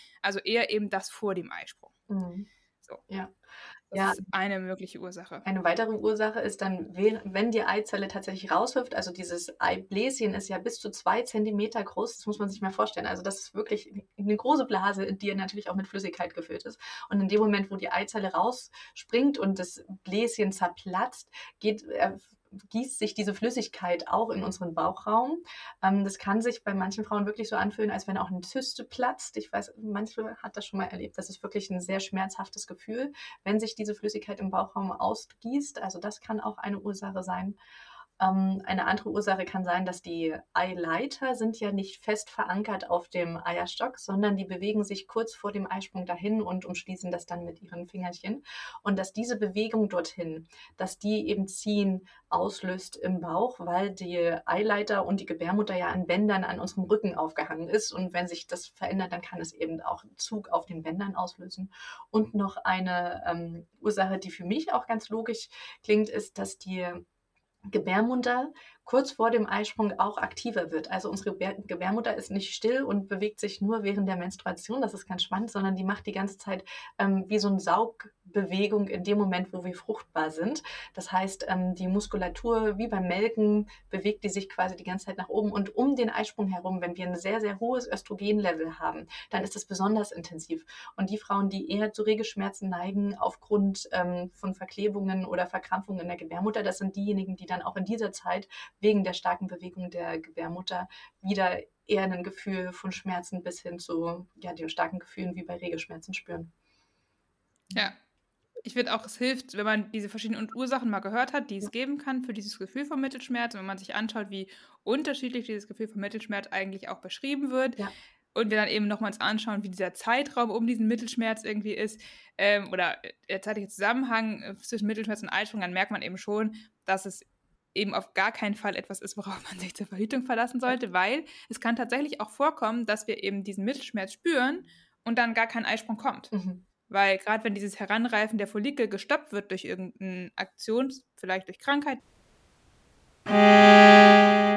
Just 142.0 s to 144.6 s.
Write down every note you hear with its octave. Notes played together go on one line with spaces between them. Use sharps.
G#3 G4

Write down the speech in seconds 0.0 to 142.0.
also eher eben das vor dem Eisprung. Mhm. So. Ja. Das ja. ist eine mögliche Ursache. Eine weitere Ursache ist dann, wenn die Eizelle tatsächlich raushüpft, also dieses Eibläschen ist ja bis zu zwei Zentimeter groß, das muss man sich mal vorstellen. Also das ist wirklich eine große Blase, die natürlich auch mit Flüssigkeit gefüllt ist. Und in dem Moment, wo die Eizelle rausspringt und das Bläschen zerplatzt, geht, äh, gießt sich diese Flüssigkeit auch in unseren Bauchraum. Ähm, das kann sich bei manchen Frauen wirklich so anfühlen, als wenn auch eine Zyste platzt. Ich weiß, manche hat das schon mal erlebt. Das ist wirklich ein sehr schmerzhaftes Gefühl, wenn sich diese Flüssigkeit im Bauchraum ausgießt. Also das kann auch eine Ursache sein. Ähm, eine andere Ursache kann sein, dass die Eileiter sind ja nicht fest verankert auf dem Eierstock, sondern die bewegen sich kurz vor dem Eisprung dahin und umschließen das dann mit ihren Fingerchen. Und dass diese Bewegung dorthin, dass die eben ziehen auslöst im Bauch, weil die Eileiter und die Gebärmutter ja an Bändern an unserem Rücken aufgehangen ist. Und wenn sich das verändert, dann kann es eben auch Zug auf den Bändern auslösen. Und noch eine ähm, Ursache, die für mich auch ganz logisch klingt, ist, dass die Gebärmutter kurz vor dem Eisprung auch aktiver wird. Also unsere Gebärmutter ist nicht still und bewegt sich nur während der Menstruation, das ist ganz spannend, sondern die macht die ganze Zeit ähm, wie so eine Saugbewegung in dem Moment, wo wir fruchtbar sind. Das heißt, ähm, die Muskulatur, wie beim Melken, bewegt die sich quasi die ganze Zeit nach oben und um den Eisprung herum, wenn wir ein sehr, sehr hohes Östrogenlevel haben, dann ist das besonders intensiv. Und die Frauen, die eher zu Regelschmerzen neigen aufgrund ähm, von Verklebungen oder Verkrampfungen in der Gebärmutter, das sind diejenigen, die dann auch in dieser Zeit wegen der starken Bewegung der Gebärmutter wieder eher ein Gefühl von Schmerzen bis hin zu ja, den starken Gefühlen wie bei Regelschmerzen spüren. Ja, ich finde auch, es hilft, wenn man diese verschiedenen Ursachen mal gehört hat, die es geben kann für dieses Gefühl von Mittelschmerz. Und wenn man sich anschaut, wie unterschiedlich dieses Gefühl von Mittelschmerz eigentlich auch beschrieben wird. Ja. Und wir dann eben nochmals anschauen, wie dieser Zeitraum um diesen Mittelschmerz irgendwie ist, ähm, oder der zeitliche Zusammenhang äh, zwischen Mittelschmerz und Eisprung, dann merkt man eben schon, dass es eben auf gar keinen Fall etwas ist, worauf man sich zur Verhütung verlassen sollte, weil es kann tatsächlich auch vorkommen, dass wir eben diesen Mittelschmerz spüren und dann gar kein Eisprung kommt. Mhm. Weil gerade wenn dieses Heranreifen der Follikel gestoppt wird durch irgendeine Aktion, vielleicht durch Krankheit,